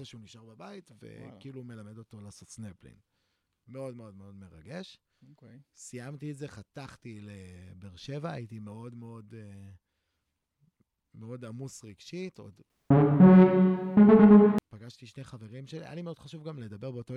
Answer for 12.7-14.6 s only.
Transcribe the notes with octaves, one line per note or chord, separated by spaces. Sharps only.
C#3
D3
F#3
G#3
A3
G#3
G#3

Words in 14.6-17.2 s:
פגשתי שני חברים שלי, היה לי מאוד חשוב גם לדבר באותו